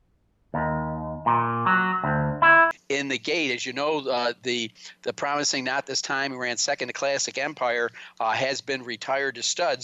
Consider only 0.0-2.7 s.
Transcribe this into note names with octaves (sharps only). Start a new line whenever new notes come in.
D#2
A#2
F#3
D2
E4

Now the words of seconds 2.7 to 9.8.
in the gate. As you know, uh, the the promising not this time, who ran second to Classic Empire, uh, has been retired to stud.